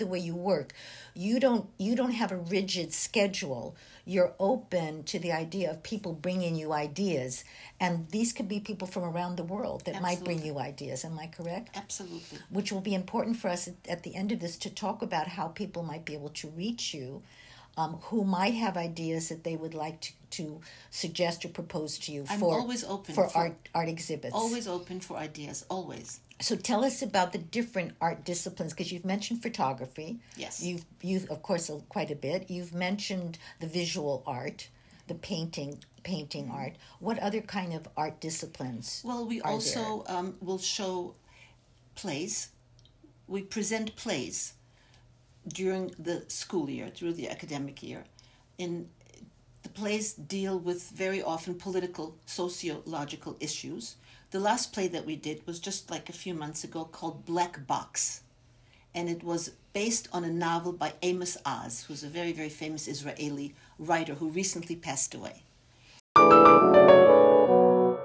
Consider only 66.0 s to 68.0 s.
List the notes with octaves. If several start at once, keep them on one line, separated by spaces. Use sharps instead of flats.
E3 A3 D4 G#4 B4 D6
E6
D6
C#3 F#3 A3 D4 F#4
D5
C#5
A3 D4 G#4 B4
B2 F#3 B3 F#4 B4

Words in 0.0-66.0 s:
the way you work you don't you don't have a rigid schedule you're open to the idea of people bringing you ideas and these could be people from around the world that Absolutely. might bring you ideas am I correct Absolutely which will be important for us at the end of this to talk about how people might be able to reach you um, who might have ideas that they would like to, to suggest or propose to you I'm for always open for, for art art exhibits. Always open for ideas, always. So tell us about the different art disciplines because you've mentioned photography. Yes. You've you've of course quite a bit. You've mentioned the visual art, the painting painting mm-hmm. art. What other kind of art disciplines? Well, we also um, will show plays. We present plays during the school year, through the academic year. In the plays deal with very often political, sociological issues. The last play that we did was just like a few months ago called Black Box. And it was based on a novel by Amos Oz, who's a very, very famous Israeli writer who recently passed away.